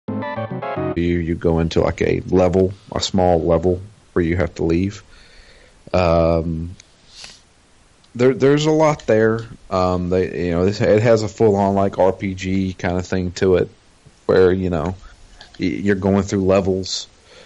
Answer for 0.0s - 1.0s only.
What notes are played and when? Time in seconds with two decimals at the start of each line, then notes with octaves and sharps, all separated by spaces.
0.08 G#2 A3 C4
0.22 D5 A5 B5
0.36 A2 C#5 D5 G5
0.51 C3 F#3
0.62 G#4 C5 C#5 E5 F5 G#5
0.76 F#2 C#3 D#4 F#4 D#5